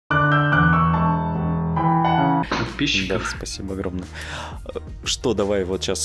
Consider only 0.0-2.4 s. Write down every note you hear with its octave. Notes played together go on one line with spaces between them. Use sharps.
D3 D6 F#6
E6 G6
E2 D6 F#6
C#6 E6
E1 A5 C#6
E1
E3 G5 B5
F#5 A5
C#3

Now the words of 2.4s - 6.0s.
подписчиков. Да, спасибо огромное. Что, давай вот сейчас